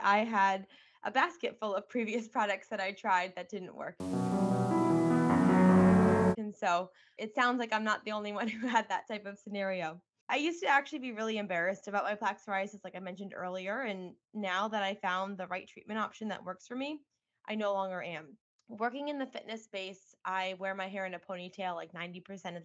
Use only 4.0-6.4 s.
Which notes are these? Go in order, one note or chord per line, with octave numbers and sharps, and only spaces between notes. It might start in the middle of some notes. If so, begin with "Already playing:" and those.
Already playing: F#2
B2
G3
B2
E4
E3
B3
F#2
F#3
G1
A3
F#3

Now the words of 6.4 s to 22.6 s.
And so it sounds like I'm not the only one who had that type of scenario. I used to actually be really embarrassed about my plaque psoriasis, like I mentioned earlier. And now that I found the right treatment option that works for me, I no longer am. Working in the fitness space, I wear my hair in a ponytail like 90% of